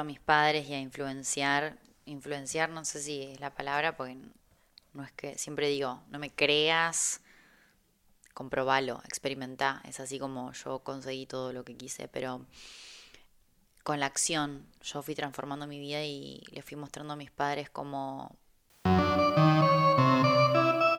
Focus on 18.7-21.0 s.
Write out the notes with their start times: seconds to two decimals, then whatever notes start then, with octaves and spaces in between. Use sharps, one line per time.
18.85 F#2
18.99 D4
19.18 D5
19.37 D#3
19.62 C#5
19.98 C3
20.24 D5
20.55 E4
20.81 E5